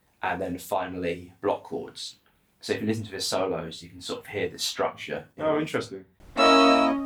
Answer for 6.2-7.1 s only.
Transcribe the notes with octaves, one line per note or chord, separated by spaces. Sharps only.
A#3 C#4 E4 D#5 E6